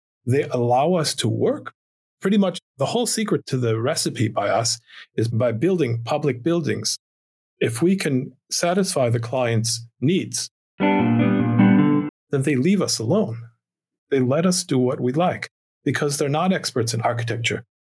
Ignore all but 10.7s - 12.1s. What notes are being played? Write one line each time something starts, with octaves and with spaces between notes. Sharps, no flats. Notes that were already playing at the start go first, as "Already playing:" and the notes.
G3 B3 D4
A#2
G3 B3 D4
A#2
G3 B3 D4
D3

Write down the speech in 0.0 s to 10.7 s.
They allow us to work. Pretty much the whole secret to the recipe by us is by building public buildings. If we can satisfy the client's needs,